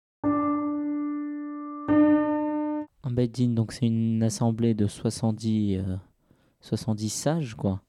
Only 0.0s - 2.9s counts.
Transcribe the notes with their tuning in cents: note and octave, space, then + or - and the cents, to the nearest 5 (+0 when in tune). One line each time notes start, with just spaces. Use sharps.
D4 +0
D4 +40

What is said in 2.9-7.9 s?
Un Beddin, donc c'est une assemblée de 70, euh, 70 sages, quoi.